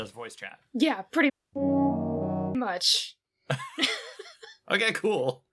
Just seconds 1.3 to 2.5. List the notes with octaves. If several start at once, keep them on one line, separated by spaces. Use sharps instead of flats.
F#2 D#3 F#3 C#4
A#3
F#3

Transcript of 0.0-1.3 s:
us voice chat. Yeah, pretty